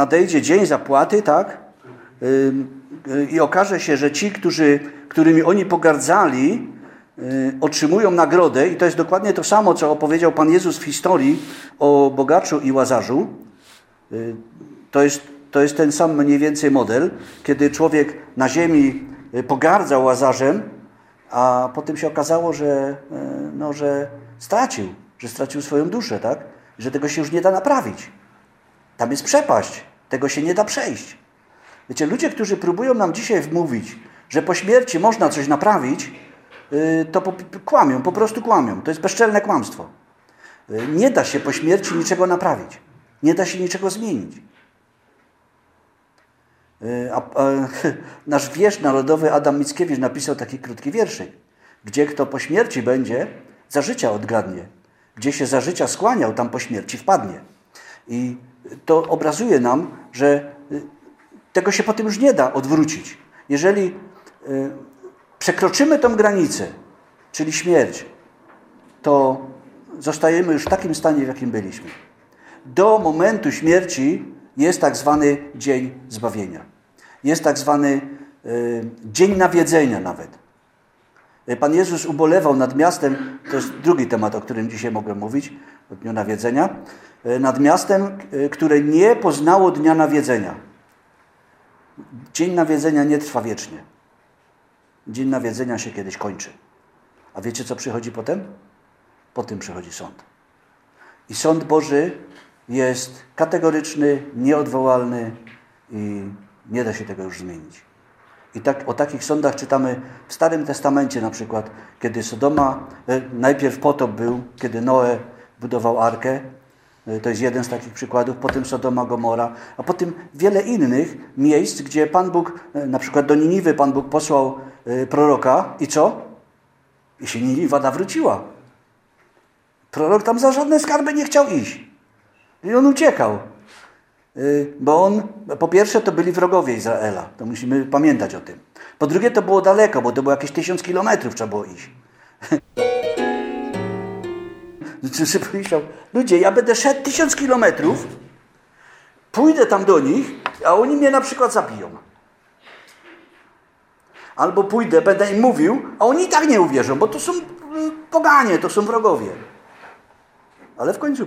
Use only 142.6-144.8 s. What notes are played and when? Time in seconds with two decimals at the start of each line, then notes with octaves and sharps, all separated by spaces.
142.77 A#4 B4 C#5 D#5 F#5 G5
143.03 A#4 D#5
143.17 B3 C#4 F4 F#4 G#4 C#5
143.73 A2 F#3 G4
144.24 F4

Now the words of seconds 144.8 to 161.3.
Pomyślał, ludzie, ja będę szedł tysiąc kilometrów, Pójdę tam do nich, a oni mnie na przykład zabiją. Albo pójdę, będę im mówił, a oni i tak nie uwierzą, bo to są y, poganie, to są wrogowie. Ale w końcu